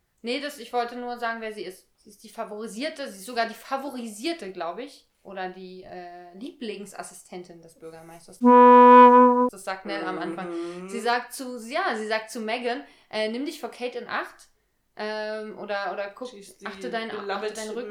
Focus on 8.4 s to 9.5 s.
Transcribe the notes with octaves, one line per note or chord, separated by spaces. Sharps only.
B3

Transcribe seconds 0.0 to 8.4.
Nee, das, ich wollte nur sagen, wer sie ist. Sie ist die favorisierte, sie ist sogar die favorisierte, glaube ich. Oder die äh, Lieblingsassistentin des Bürgermeisters.